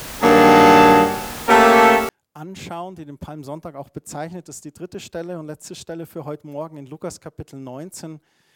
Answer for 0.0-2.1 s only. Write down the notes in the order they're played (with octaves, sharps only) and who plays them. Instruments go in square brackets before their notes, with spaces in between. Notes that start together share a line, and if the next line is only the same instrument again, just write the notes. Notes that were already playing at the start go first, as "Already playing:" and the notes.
[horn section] G2 D#3 F#3 A#3 G#4 A5
A3 A#3 C#4 G4 A4